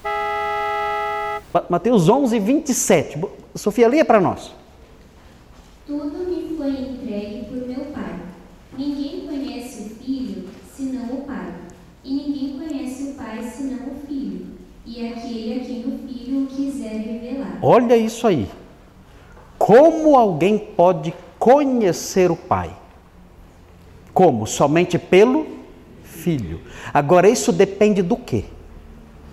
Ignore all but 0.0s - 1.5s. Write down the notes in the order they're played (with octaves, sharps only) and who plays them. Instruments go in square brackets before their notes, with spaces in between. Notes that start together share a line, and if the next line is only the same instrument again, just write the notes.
[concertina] G#4 E5